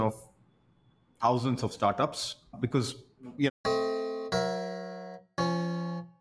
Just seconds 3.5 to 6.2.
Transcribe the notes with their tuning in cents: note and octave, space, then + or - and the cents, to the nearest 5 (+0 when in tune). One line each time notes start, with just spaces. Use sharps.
A3 +0 C4 +0 D#5 +30
F#3 -20 A#4 +30 E5 +0
F3 -25 C#4 +0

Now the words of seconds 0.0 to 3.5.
of thousands of startups because, you